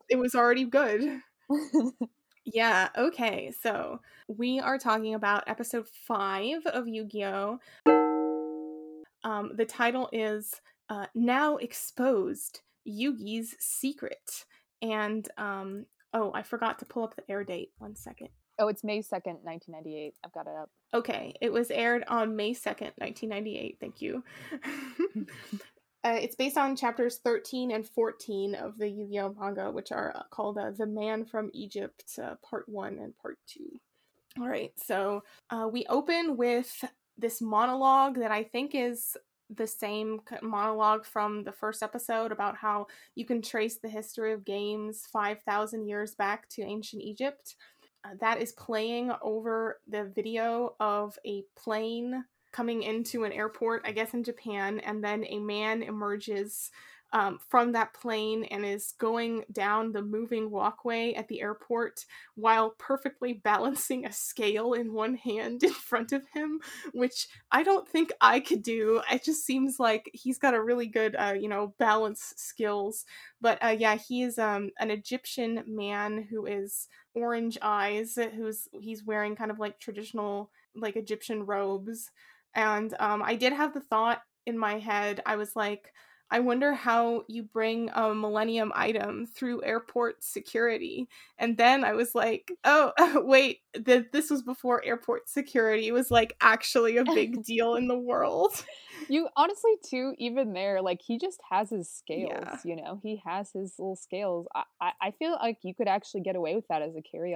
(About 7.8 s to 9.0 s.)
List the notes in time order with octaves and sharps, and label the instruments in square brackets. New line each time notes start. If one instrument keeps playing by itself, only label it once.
[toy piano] D#4 A#4 C#5 F#5